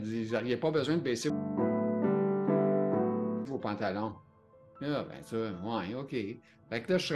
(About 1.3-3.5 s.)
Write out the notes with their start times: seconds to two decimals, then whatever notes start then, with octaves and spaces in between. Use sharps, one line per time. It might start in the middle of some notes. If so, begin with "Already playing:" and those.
Already playing: G2 D3 A3
1.57 A2 F#3 B3 E4 B4
2.02 D3 G3 D4
2.47 D3 G3 B3 E4
2.92 A2 F#3 B3 F#4